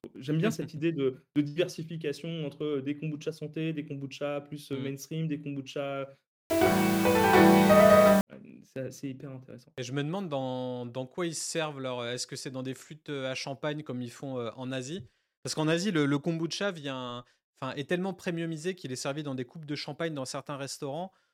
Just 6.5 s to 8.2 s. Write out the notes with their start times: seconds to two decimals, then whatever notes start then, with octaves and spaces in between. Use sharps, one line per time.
6.51 E4
6.61 A2 E3 G3 F#4
7.05 B4
7.15 A4
7.24 G4
7.33 A2 E3 G3 F#4
7.69 D#5
7.79 E5
7.90 D#5
8.06 G3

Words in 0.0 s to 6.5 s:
J'aime bien cette idée de, diversification entre des kombucha santé, des kombucha plus mmh. mainstream, des kombucha